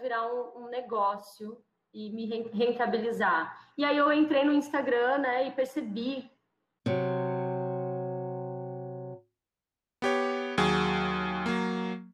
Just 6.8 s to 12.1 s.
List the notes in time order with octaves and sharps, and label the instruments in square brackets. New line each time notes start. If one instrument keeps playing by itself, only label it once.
[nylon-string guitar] C3 F#3
[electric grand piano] B3 G4 C#5
D#2 F#3 G#4
F#3 A#3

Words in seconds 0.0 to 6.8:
virar um, um, negócio e me rentabilizar. E aí eu entrei no Instagram, né, e percebi